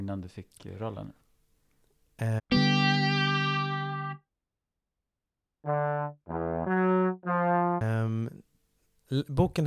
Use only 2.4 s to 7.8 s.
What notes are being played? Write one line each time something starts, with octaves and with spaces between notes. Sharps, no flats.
D3 G3 B3 G4
D3
E2
F#3
F3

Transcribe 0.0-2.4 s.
innan du fick rollen?